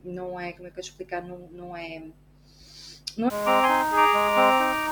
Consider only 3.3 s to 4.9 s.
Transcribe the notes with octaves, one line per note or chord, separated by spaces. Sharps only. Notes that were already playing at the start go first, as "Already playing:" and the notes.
Already playing: G#3
C4 A#5 D6
G#5 C6
D#4
G#4
A#5 D6
G#3
C4
D#4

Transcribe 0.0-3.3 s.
não é, como é que eu explicar, não, não é não